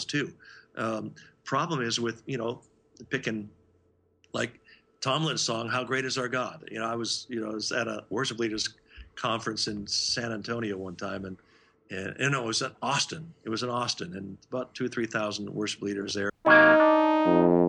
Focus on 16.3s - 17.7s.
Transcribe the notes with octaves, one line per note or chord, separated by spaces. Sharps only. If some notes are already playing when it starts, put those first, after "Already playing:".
C3 F#3 A#3 D#4 D#5
D4
F2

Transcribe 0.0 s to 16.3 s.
too. Um, problem is with you know picking like Tomlin's song "How Great Is Our God." You know, I was you know I was at a worship leaders conference in San Antonio one time and. And, and it was in Austin. It was in Austin, and about two or three thousand worship leaders there.